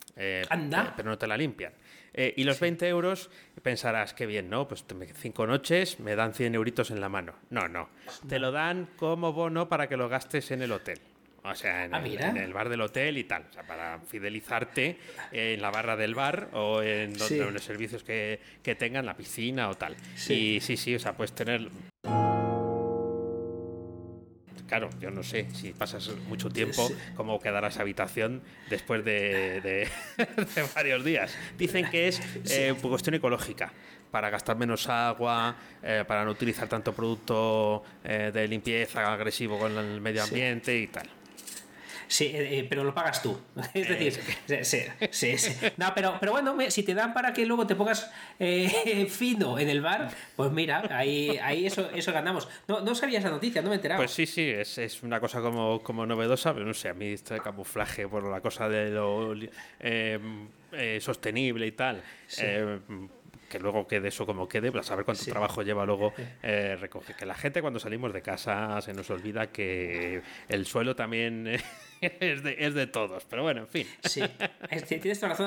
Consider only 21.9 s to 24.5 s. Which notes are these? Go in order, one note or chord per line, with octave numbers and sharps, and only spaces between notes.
F2 A2 A#3 G#5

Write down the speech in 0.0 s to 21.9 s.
Eh, Anda. Pero no te la limpian. Eh, y los 20 euros, pensarás que bien, ¿no? Pues cinco noches, me dan 100 euritos en la mano. No, no. Te lo dan como bono para que lo gastes en el hotel. O sea, en, ah, el, bar del hotel y tal. O sea, para fidelizarte en la barra del bar o en, los servicios que, tengan, la piscina o tal. Y sí, sí, o sea, puedes tener.